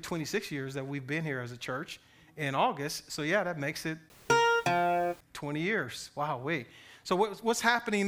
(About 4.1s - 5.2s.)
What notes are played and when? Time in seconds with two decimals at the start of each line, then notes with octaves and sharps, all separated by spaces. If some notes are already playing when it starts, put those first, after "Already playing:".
4.30 A#4
4.66 F3